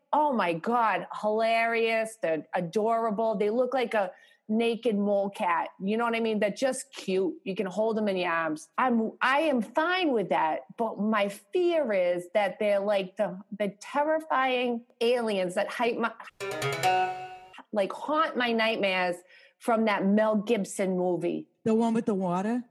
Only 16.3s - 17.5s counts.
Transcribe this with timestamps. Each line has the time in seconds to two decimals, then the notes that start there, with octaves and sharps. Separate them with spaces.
16.41 G3
16.51 D#3
16.62 C#3
16.72 E3
16.83 F#3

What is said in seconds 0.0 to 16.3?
Oh my god, hilarious! They're adorable. They look like a naked mole cat. You know what I mean? They're just cute. You can hold them in your arms. I'm I am fine with that. But my fear is that they're like the the terrifying aliens that hype my,